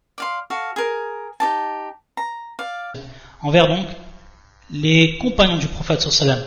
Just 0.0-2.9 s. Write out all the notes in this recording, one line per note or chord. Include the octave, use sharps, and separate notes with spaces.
D5 F5 C6
F#4 A4 F5
G#4 A#4
D#4 G4 A5
A#5
D5 F5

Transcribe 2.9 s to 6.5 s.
envers donc les compagnons du prophète